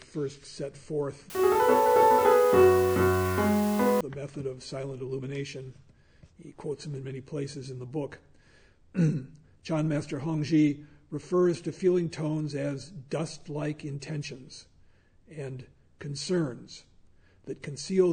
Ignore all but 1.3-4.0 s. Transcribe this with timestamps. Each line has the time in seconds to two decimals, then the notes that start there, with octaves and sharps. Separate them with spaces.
1.35 F#4
1.43 G#4
1.52 A4
1.60 B4
1.68 B3 A4 C#5
1.86 B4
1.96 A4 C#5
2.11 B3
2.18 A4
2.25 G#4 B4
2.53 F#2 F#4
2.96 F#2
3.38 G#3
3.79 B3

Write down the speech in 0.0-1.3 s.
first set forth